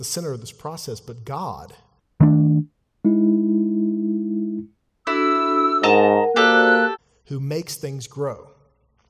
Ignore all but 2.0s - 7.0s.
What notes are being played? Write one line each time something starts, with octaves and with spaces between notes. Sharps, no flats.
D#3 A3 D4
G#3 D#4 E4
D4 E4 F#4 A4 E6
G#2 A#4 D#5 F#5 A5 A#5
A#3 F#4 G4 A4 C5 D5 F#6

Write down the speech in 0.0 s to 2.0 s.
center of this process, but God